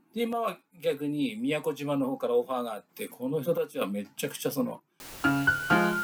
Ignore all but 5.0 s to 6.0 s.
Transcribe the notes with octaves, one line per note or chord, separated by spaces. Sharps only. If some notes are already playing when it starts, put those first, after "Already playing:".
C#3 F6
F#6
F3 G#3 F6